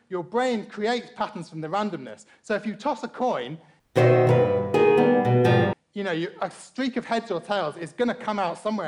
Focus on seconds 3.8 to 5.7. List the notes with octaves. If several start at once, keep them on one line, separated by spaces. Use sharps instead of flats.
B2 D#3 C5 C#5 D#5 E5
G2 A#4 B4
D#3 G#4
G3 B3
B2
G#2 F3 G3